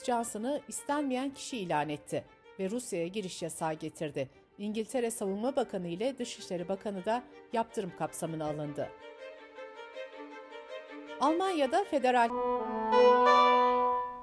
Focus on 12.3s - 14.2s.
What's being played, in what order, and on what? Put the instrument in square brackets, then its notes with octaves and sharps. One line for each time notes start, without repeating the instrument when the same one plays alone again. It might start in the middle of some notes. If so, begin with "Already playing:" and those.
Already playing: [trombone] B3
A3
[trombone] B3 [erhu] B4
[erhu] D5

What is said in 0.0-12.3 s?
Johnson'ı istenmeyen kişi ilan etti ve Rusya'ya giriş yasağı getirdi. İngiltere Savunma Bakanı ile Dışişleri Bakanı da yaptırım kapsamına alındı. Almanya'da federal